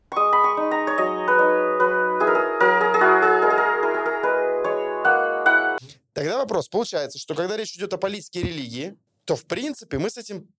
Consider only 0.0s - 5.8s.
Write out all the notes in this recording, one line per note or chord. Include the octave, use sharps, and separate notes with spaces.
G#3 C#6 D#6
B5
C#6
D#4
A#5
C#5
F#3 D#5
B4
D#4 C#5
F#3 B4
E4 G#4
A#4
G#4
F#3 A#4
G#4
G#4
E4 F#4
G#4
G#3 A#4
G#4
A#4
E4 A#4
G#4
A#4
G#3 B4
G#3 C#5
A#3 F#5
E4 F#5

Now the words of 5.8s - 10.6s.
Тогда вопрос. Получается, что когда речь идет о политике и религии, то, в принципе, мы с этим